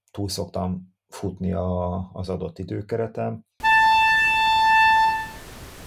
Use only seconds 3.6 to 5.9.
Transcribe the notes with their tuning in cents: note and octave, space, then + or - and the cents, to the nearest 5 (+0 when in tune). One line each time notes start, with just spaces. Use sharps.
A5 +10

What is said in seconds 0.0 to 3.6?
túl szoktam futni a, az adott időkeretem,